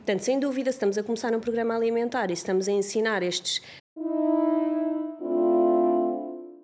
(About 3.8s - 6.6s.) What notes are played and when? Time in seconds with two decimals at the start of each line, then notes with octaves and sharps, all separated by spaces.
3.99 D#4 E4
5.21 A3 C4 D4 E4 F4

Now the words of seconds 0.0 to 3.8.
Portanto, sem dúvida, se estamos a começar um programa alimentar e estamos a ensinar estes,